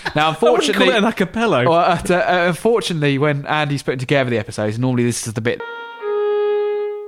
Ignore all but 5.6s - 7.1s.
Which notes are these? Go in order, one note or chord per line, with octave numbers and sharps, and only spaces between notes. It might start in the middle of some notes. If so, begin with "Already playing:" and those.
Already playing: A#4
G#4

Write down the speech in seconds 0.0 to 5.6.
Now, unfortunately, an. Well, uh, uh, unfortunately, when Andy's putting together the episodes, normally this is the bit